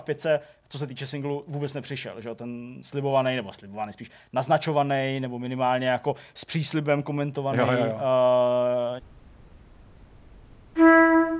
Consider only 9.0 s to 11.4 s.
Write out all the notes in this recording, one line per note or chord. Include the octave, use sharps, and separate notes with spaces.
E4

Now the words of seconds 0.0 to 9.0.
v pětce co se týče singlu, vůbec nepřišel. Že? Ten slibovaný, nebo slibovaný spíš naznačovaný, nebo minimálně jako s příslibem komentovaný jo, jo, jo. Uh,